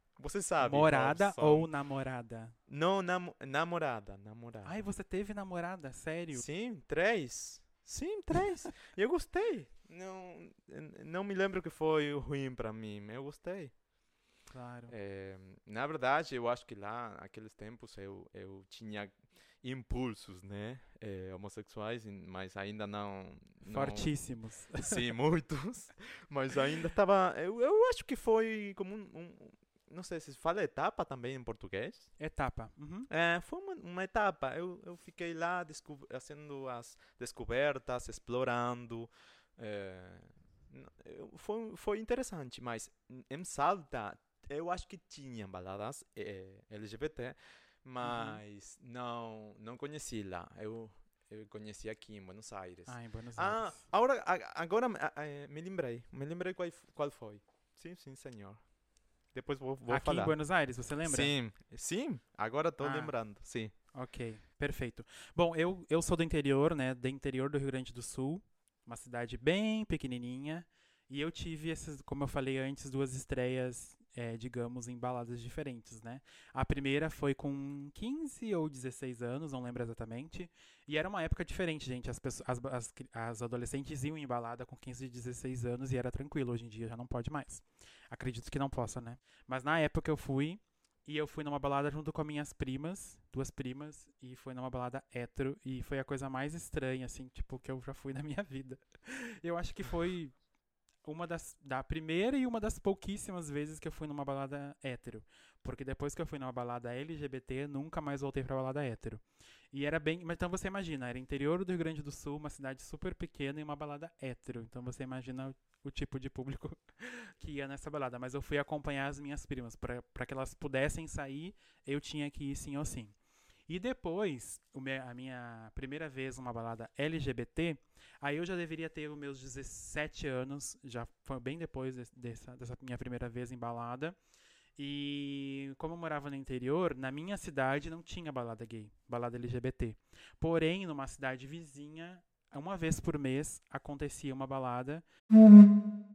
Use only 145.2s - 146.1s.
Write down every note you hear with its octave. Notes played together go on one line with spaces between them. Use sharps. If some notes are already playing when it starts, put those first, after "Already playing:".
A3
G#3